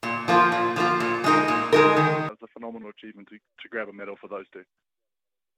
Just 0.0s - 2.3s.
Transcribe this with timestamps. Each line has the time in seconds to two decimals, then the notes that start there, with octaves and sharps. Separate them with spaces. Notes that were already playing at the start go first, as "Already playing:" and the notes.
0.03 A#2
0.28 F3 A#3 F4
0.52 A#2
0.76 F3 A#3 F4
1.00 A#2
1.24 G#3 D#4 A#4
1.48 A#2
1.72 G#3 D#4 A#4
1.97 D#3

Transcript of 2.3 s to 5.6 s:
was a phenomenal achievement to, to grab a medal for those two.